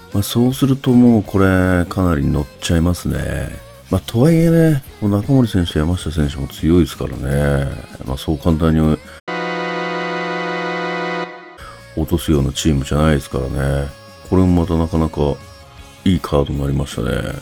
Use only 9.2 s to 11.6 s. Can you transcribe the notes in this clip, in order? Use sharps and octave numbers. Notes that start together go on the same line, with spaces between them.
F3 D#4 F#4 B4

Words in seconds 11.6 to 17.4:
落とすようなチームじゃないですからね、これもまたなかなかいいカードになりましたね。